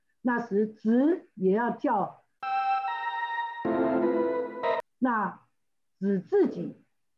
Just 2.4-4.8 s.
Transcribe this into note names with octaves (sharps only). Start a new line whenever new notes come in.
G5 E6
A#5
A3 C4 E4 F4
B4
A#4 C5 D#5 E5 A#5 B5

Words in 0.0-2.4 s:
那时子也要叫